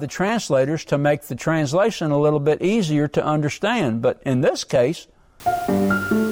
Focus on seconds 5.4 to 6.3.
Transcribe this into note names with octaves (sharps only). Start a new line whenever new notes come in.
F5
G2
F6
A3